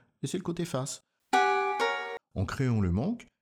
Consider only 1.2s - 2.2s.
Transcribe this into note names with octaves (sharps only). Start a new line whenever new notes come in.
G4 F#5 G#5
A#4 C#5